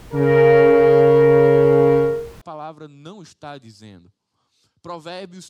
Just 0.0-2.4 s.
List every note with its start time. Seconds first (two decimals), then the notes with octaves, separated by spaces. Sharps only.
0.13 C#3 A#4